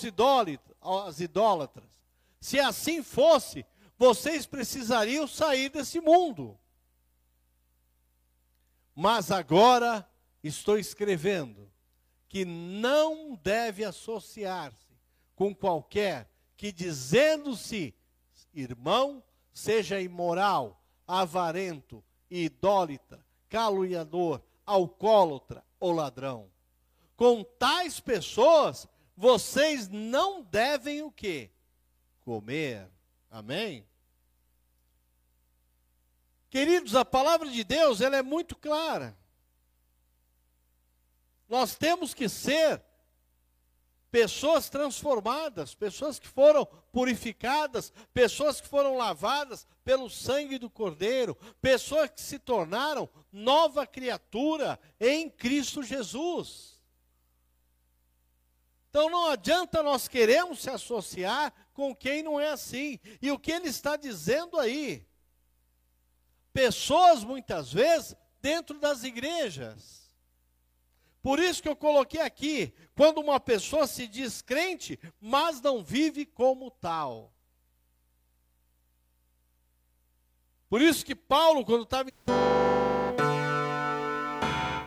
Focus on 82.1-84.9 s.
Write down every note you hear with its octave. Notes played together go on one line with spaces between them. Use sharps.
D2 G3 B3
D3 A4
F1 D2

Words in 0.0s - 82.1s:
idólatras, idólatras. Se assim fosse, vocês precisariam sair desse mundo. Mas agora estou escrevendo que não deve associar-se com qualquer que, dizendo-se irmão, seja imoral, avarento, idólatra, caluniador, alcoólatra ou ladrão. Com tais pessoas, vocês não devem o quê? Comer. Amém? Queridos, a palavra de Deus, ela é muito clara. Nós temos que ser pessoas transformadas, pessoas que foram purificadas, pessoas que foram lavadas pelo sangue do Cordeiro, pessoas que se tornaram nova criatura em Cristo Jesus. Então não adianta nós queremos se associar com quem não é assim. E o que ele está dizendo aí? Pessoas muitas vezes dentro das igrejas. Por isso que eu coloquei aqui, quando uma pessoa se diz crente, mas não vive como tal. Por isso que Paulo, quando estava